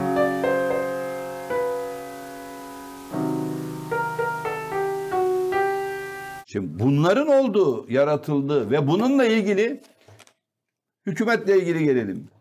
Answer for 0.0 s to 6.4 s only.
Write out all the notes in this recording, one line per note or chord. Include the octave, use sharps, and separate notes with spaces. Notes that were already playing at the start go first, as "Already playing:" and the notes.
Already playing: C#3 F#3
D5
C5
C5
B4
C3 D#3 F#3
A#4
A#4
A4
G4
F#4
G4